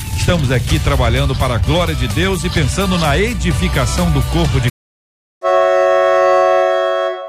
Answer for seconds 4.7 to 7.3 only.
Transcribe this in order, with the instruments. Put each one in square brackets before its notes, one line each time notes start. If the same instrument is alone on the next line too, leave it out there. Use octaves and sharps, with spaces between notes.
[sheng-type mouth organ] F#4 C#5 E5